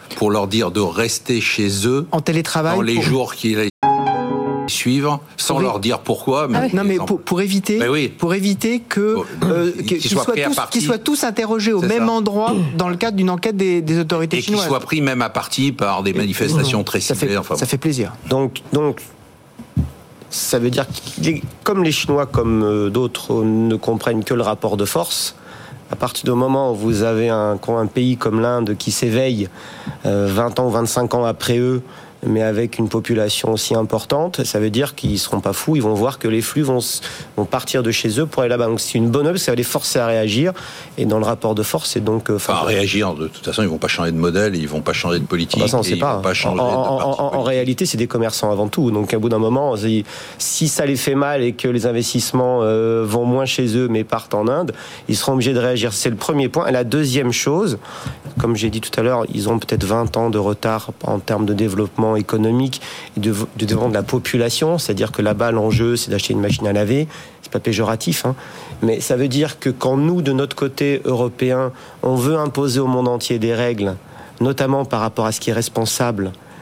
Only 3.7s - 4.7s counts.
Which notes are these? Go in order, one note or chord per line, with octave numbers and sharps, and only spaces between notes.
C#3 G#5
C#3
G5
B3
C#3
C#3